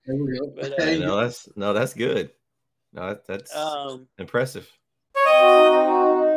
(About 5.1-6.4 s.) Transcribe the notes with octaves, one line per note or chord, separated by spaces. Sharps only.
C#5
C4 D#5
F#4
D#4
C4
F#4
D#4
D#4